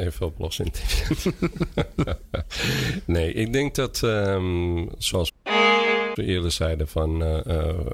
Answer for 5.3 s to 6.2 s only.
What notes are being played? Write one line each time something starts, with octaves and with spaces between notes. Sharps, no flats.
G#3 A#3